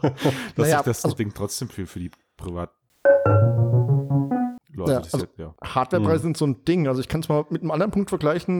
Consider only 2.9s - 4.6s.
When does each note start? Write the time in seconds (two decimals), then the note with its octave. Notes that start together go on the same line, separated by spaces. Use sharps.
3.05 C#5
3.26 G#2 B4
3.42 A#2
3.57 A#2
3.73 B2
3.88 C#3
4.10 C#3
4.31 B3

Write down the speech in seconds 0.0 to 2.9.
dass Naja, sich das also- Ding trotzdem für, für die Privatleute,